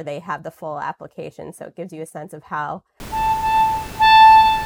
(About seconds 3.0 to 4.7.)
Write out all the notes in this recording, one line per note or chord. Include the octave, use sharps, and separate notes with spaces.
A5
A5
A5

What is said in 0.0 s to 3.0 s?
they have the full application. So it gives you a sense of how